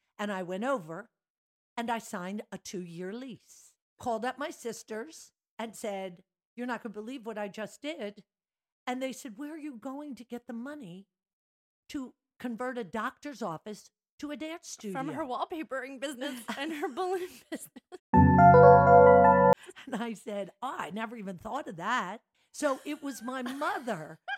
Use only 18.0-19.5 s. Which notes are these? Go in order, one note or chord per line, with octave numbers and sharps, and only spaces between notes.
F2 C#3 F#3 B3 A5
F5
B4
C#5
F5
B5
A5